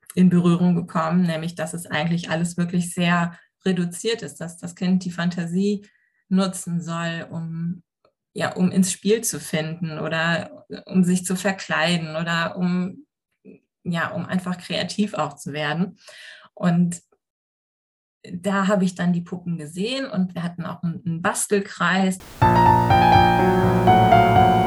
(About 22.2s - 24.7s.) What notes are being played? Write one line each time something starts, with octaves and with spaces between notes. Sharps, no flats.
A#1 A5
A#5
A#1 A5
A#1 G5
G#5
A#1 G5
F#3
A#1
A2 F#5
F#3 F5
A#1 F#5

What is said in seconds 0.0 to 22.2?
in Berührung gekommen, nämlich dass es eigentlich alles wirklich sehr reduziert ist, dass das Kind die Fantasie nutzen soll, um ja, um ins Spiel zu finden oder um sich zu verkleiden oder um ja, um einfach kreativ auch zu werden. Und da habe ich dann die Puppen gesehen und wir hatten auch einen, Bastelkreis.